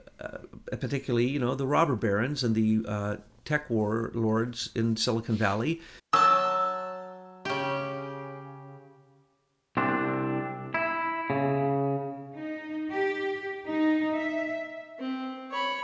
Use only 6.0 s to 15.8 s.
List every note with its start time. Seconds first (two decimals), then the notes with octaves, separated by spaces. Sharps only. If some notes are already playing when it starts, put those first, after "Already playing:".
6.13 F#3 A5 E6
7.45 C#3 G4
9.77 C2 C4 D4
10.74 E4
11.30 C#3
12.33 D#4
12.91 G4
13.68 D#4
14.17 E5
14.99 C4
15.51 C#5 B5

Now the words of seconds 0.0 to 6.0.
uh, particularly you know the robber barons and the uh, tech warlords in Silicon Valley.